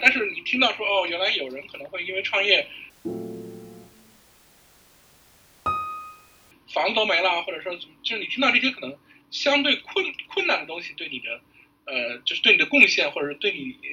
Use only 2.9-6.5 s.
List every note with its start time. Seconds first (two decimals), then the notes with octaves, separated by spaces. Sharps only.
3.05 A#2 F3 F#3 A3 C4
5.66 D#6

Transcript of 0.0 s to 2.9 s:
但是你听到说哦，原来有人可能会因为创业